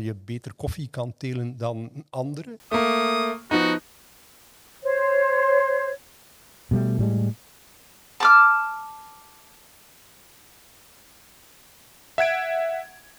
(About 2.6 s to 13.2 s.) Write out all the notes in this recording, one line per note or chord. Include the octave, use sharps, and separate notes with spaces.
A3 A#3 D#6
F3 B3 D#4 F#4
C5 C#5
B2 G3 A3
A2 G3 G#3
A5 D6 F6
E5 F#5 G#6 D7